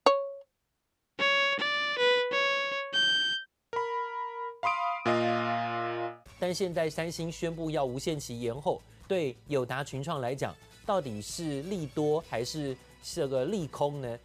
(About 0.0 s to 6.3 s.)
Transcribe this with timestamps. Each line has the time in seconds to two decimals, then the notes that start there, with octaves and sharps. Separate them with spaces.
0.06 C#5
1.19 C#5
1.59 D5
1.98 B4
2.32 C#5
2.94 G6
3.73 A#4 B5
4.63 F5 B5 C6 D#6 D7
5.06 A#2 F4 D#5 F5